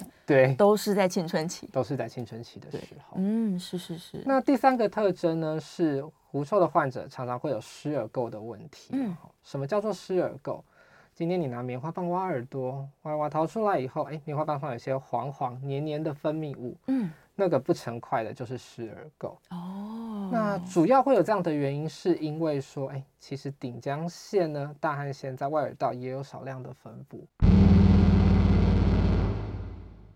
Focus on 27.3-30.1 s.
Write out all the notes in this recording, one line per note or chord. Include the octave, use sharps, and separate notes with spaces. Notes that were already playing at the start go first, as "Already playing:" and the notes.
G#1 F2 G3